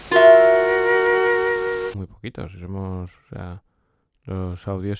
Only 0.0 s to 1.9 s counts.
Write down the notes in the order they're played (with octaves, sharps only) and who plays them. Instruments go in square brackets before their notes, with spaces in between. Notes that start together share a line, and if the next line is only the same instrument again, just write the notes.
[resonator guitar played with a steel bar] F4 E5 [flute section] F#4 A#4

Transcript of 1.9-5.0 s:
muy poquitos, somos, o sea, los audios